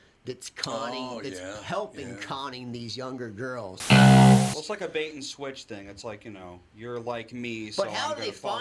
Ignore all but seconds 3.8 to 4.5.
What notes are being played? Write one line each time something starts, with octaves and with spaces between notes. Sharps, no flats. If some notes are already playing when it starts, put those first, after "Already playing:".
C2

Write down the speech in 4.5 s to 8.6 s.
Well, it's like a bait and switch thing. It's like you know, you're like me, so But how I'm do they gonna follow